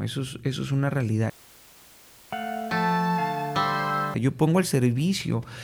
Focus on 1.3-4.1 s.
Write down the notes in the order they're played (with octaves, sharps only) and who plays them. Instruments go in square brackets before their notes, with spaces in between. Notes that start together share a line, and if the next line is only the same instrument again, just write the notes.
[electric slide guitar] A3 F5 F#5
[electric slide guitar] F3 [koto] A3 [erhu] A5
[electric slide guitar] D3 F5
[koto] G3 [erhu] C5 [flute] E6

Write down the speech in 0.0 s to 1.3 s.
Eso es, eso es una realidad.